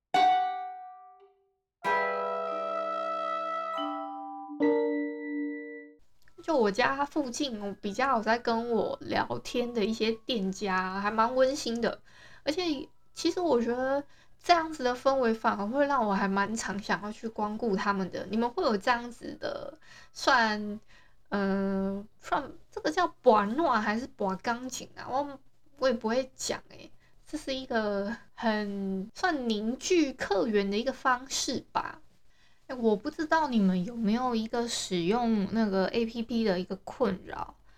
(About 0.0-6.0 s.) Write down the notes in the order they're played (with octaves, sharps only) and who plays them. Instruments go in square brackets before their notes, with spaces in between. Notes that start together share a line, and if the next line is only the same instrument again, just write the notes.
[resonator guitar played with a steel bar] G4 F#5
[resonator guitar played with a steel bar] G3 G#4 B4 [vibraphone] D5 F5 [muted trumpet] E5
[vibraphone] D#4 D5
D4 G5 B5
[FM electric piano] D4 A#4 B6